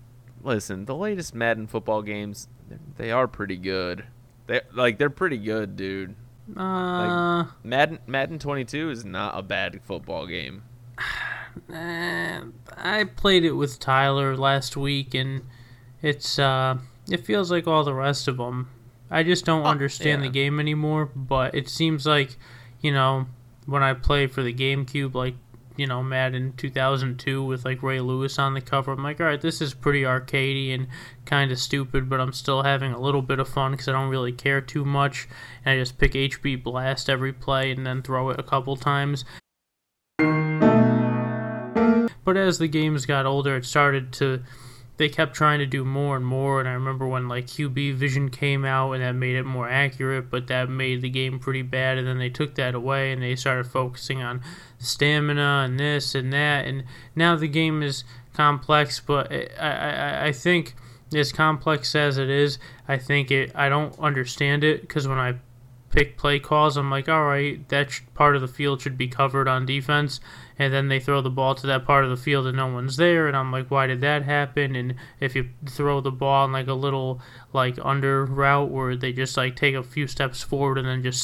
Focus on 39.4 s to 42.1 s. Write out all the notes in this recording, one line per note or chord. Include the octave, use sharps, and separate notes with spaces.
D#3 C7
B2 A3 D#4
A3 A#3